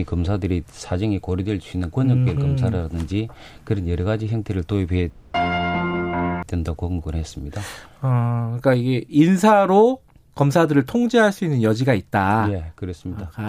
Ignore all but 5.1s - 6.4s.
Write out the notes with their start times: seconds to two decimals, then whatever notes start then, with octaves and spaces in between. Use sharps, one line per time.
5.34 F2 F5
5.54 F2
5.74 F3
5.93 F2
6.13 F2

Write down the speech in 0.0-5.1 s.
검사들이 사정이 고려될 수 있는 권역별 음. 검사라든지 그런 여러 가지 형태를 도입해야